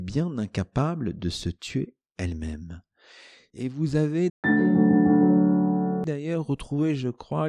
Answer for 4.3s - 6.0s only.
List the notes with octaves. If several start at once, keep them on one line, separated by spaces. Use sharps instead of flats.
D2 A6
F#3
D2
D2
D2
F#3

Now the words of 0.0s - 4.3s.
bien incapable de se tuer elle-même. Et vous avez